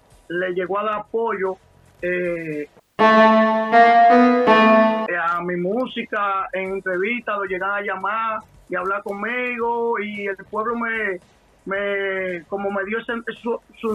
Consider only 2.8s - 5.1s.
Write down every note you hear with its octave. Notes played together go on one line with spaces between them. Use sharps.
A3
A#3
B3
A3